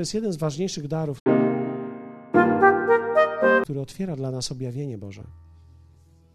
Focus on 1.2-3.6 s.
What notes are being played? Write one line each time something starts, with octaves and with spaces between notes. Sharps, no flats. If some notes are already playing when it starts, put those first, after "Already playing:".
C3 D#3 A#3 D#4
G2 D#3 A#3 F4
G4
A#4
D#5
G3 A#3 C5